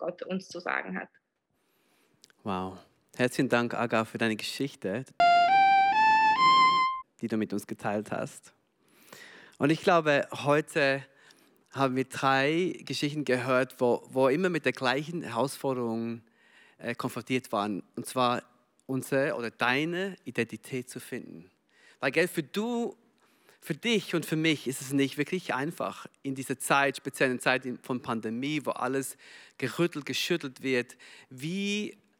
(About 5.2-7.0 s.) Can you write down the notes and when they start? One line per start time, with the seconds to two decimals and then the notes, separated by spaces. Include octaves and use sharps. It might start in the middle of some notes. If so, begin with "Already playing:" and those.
Already playing: F5
5.51 G5
5.95 A5
6.38 C6